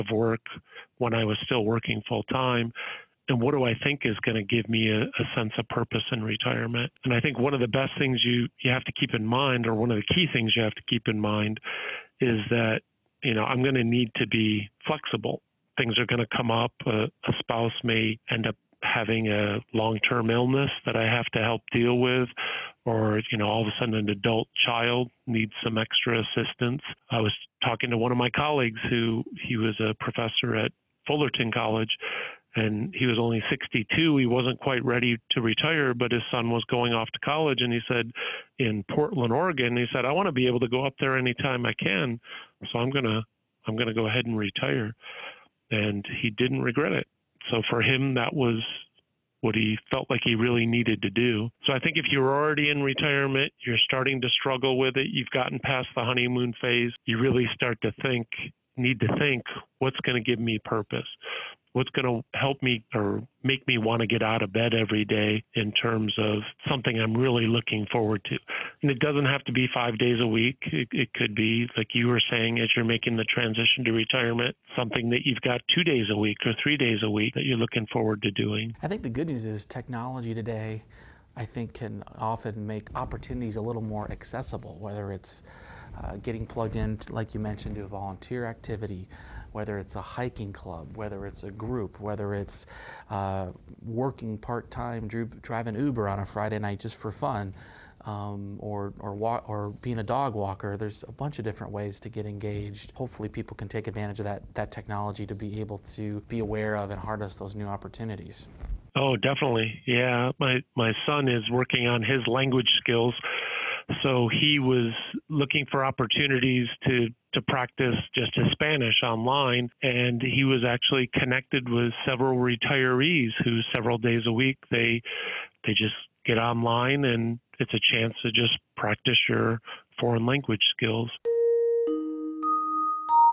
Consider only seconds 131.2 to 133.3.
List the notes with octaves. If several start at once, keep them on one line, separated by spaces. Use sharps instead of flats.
A#4
D#4
D#6
A#5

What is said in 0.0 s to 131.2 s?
of work when I was still working full time? And what do I think is going to give me a, a, sense of purpose in retirement? And I think one of the best things you, you have to keep in mind, or one of the key things you have to keep in mind, is that, you know, I'm going to need to be flexible. things are going to come up. a spouse may end up having a long-term illness that I have to help deal with, or you know, all of a sudden an adult child needs some extra assistance. I was talking to one of my colleagues who he was a professor at Fullerton College, and he was only 62. He wasn't quite ready to retire, but his son was going off to college, and he said in Portland, Oregon, he said, "I want to be able to go up there anytime I can, so I'm gonna I'm gonna go ahead and retire." And he didn't regret it. So for him, that was what he felt like he really needed to do. So I think if you're already in retirement, you're starting to struggle with it, you've gotten past the honeymoon phase, you really start to think, need to think, what's going to give me purpose? What's going to help me or make me want to get out of bed every day in terms of something I'm really looking forward to. And it doesn't have to be five days a week. It, it, could be, like you were saying, as you're making the transition to retirement, something that you've got two days a week or three days a week that you're looking forward to doing. I think the good news is technology today. I think can often make opportunities a little more accessible, whether it's uh, getting plugged in, like you mentioned, to a volunteer activity, whether it's a hiking club, whether it's a group, whether it's uh, working part time, driving Uber on a Friday night just for fun. Um, or or or being a dog walker. There's a bunch of different ways to get engaged. Hopefully, people can take advantage of that that technology to be able to be aware of and harness those new opportunities. Oh, definitely. Yeah, my my son is working on his language skills so he was looking for opportunities to to practice just his Spanish online, and he was actually connected with several retirees who several days a week they they just get online and it's a chance to just practice your foreign language skills.